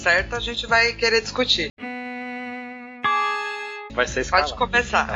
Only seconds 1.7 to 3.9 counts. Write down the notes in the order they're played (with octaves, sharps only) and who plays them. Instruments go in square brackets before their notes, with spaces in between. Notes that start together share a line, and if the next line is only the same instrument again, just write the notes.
[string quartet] B3
[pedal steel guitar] G#4 D6 [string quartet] G#5 A5 E6